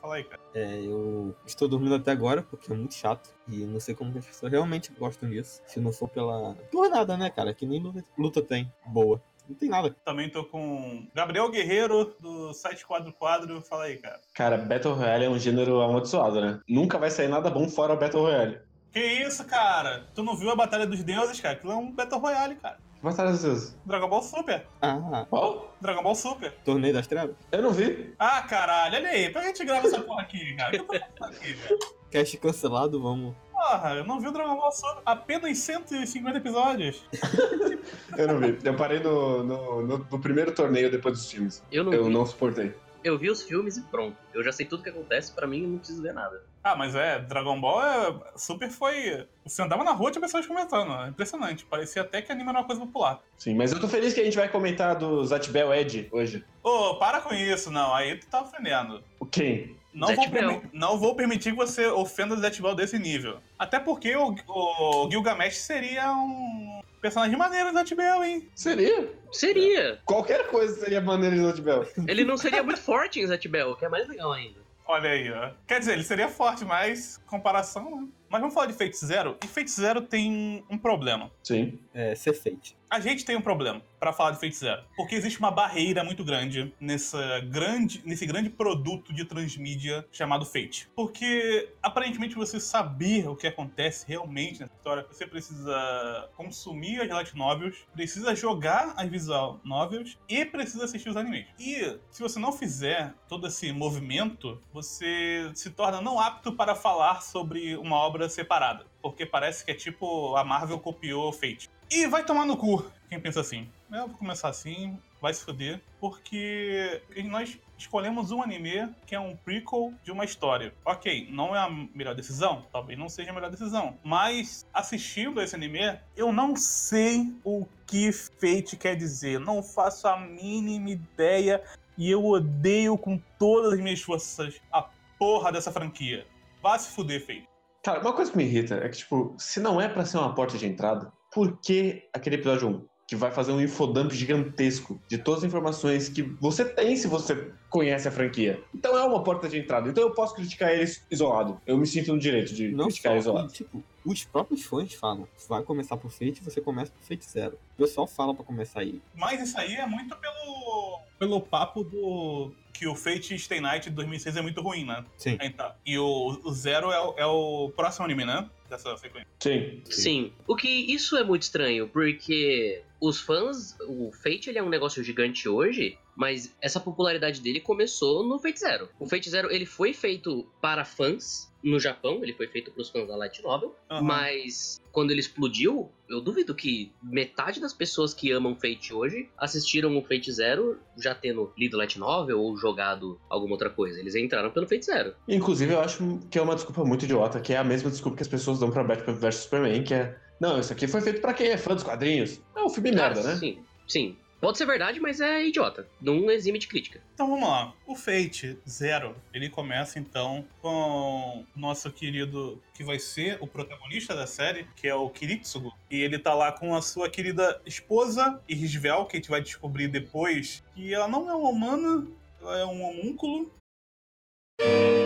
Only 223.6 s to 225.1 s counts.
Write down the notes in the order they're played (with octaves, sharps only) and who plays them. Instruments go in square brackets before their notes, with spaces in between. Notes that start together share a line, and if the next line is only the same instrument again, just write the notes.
[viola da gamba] G#2 B3 D5 [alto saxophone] A#4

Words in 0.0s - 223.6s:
Fala aí, cara. É, eu estou dormindo até agora, porque é muito chato. E não sei como as pessoas realmente gostam disso. Se não for pela. Por nada, né, cara? Que nem luta, luta tem. Boa. Não tem nada. Também tô com Gabriel Guerreiro, do site Quadro Quadro. Fala aí, cara. Cara, Battle Royale é um gênero amaldiçoado, né? Nunca vai sair nada bom fora Battle Royale. Que isso, cara? Tu não viu a Batalha dos Deuses, cara? Aquilo é um Battle Royale, cara. Batalha Deuses. Dragon Ball Super. Ah, Qual? Dragon Ball Super. Torneio das Trevas? Eu não vi. Ah, caralho, olha aí. Pra que a gente grava essa porra aqui, cara? Que eu tô fazendo aqui, velho? Cast cancelado, vamos. Porra, eu não vi o Dragon Ball Super. Apenas 150 episódios. Eu não vi. Eu parei no, no, no- no primeiro torneio depois dos filmes. Eu não Eu vi. não suportei. Eu vi os filmes e pronto. Eu já sei tudo que acontece, pra mim eu não preciso ver nada. Ah, mas é, Dragon Ball é, Super foi. Você andava na rua e tinha pessoas comentando. É impressionante. Parecia até que anime era uma coisa popular. Sim, mas eu tô feliz que a gente vai comentar do Zatbel Ed hoje. Ô, para com isso, não. Aí tu tá ofendendo. O quem? Não vou, não vou permitir que você ofenda o Zet Bell desse nível. Até porque o, o Gilgamesh seria um personagem maneiro do Zet Bell, hein? Seria. Seria. Qualquer coisa seria maneira de Zatbel. Ele não seria muito forte em Zatbel, o que é mais legal ainda. Olha aí, ó. Quer dizer, ele seria forte, mas comparação, né? Mas vamos falar de Fate Zero. E Fate Zero tem um problema. Sim. É, ser Fate. A gente tem um problema pra falar de Fate Zero. Porque existe uma barreira muito grande nessa grande, nesse grande produto de transmídia chamado Fate. Porque, aparentemente, você saber o que acontece realmente nessa história, você precisa consumir as light novels, precisa jogar as visual novels e precisa assistir os animes. E, se você não fizer todo esse movimento, você se torna não apto para falar sobre uma obra separada. Porque parece que é tipo a Marvel copiou Fate. E vai tomar no cu quem pensa assim. Eu vou começar assim, vai se foder, porque nós escolhemos um anime que é um prequel de uma história. Ok, não é a melhor decisão, talvez não seja a melhor decisão, mas assistindo esse anime, eu não sei o que Fate quer dizer, não faço a mínima ideia e eu odeio com todas as minhas forças a porra dessa franquia. Vá se fuder, Fate. Cara, uma coisa que me irrita é que, tipo, se não é pra ser uma porta de entrada, por que aquele episódio 1? Que vai fazer um infodump gigantesco de todas as informações que você tem se você conhece a franquia. Então é uma porta de entrada. Então eu posso criticar ele isolado. Eu me sinto no direito de Não criticar só, ele isolado. tipo, os próprios fãs falam, vai começar por Fate, você começa por Fate Zero. O pessoal fala pra começar aí. Mas isso aí é muito pelo, pelo papo do. Que o Fate Stay Night de 2006 é muito ruim, né? Sim. Tá. E o, o Zero é, o- é o próximo anime, né? Dessa sequência. Sim. Sim. O que isso é muito estranho, porque os fãs, o Fate ele é um negócio gigante hoje, mas essa popularidade dele começou no Fate Zero. O Fate Zero ele foi feito para fãs no Japão, ele foi feito para os fãs da Light Novel, Aham. mas quando ele explodiu, eu duvido que metade das pessoas que amam Fate hoje assistiram o Fate Zero já tendo lido Light Novel ou jogado alguma outra coisa. Eles entraram pelo Fate Zero. Inclusive, eu acho que é uma desculpa muito idiota, que é a mesma desculpa que as pessoas dão pra Batman vs Superman, que é. Não, isso aqui foi feito pra quem é fã dos quadrinhos. É um filme merda, Ah, né? Sim, sim. Pode ser verdade, mas é idiota. Não exime de crítica. Então vamos lá. O Fate Zero, ele começa então com o nosso querido, que vai ser o protagonista da série, que é o Kiritsugo. E ele tá lá com a sua querida esposa, Irisvel, que a gente vai descobrir depois que ela não é uma humana, ela é um homúnculo.